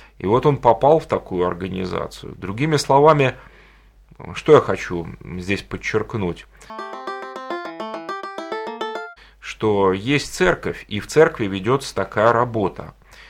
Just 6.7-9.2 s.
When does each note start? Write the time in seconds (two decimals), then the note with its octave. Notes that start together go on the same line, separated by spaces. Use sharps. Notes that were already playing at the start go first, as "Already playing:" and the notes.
Already playing: A3
6.79 G4
6.93 C4
7.07 G4
7.22 C4
7.36 C4
7.50 F4
7.65 E3
7.80 A3
7.94 E3
8.09 G4
8.23 G4
8.38 E4
8.52 A4
8.67 A#3
8.81 A4
8.95 F5